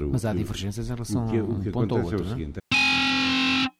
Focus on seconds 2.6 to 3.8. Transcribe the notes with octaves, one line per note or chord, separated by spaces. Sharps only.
C4 G#5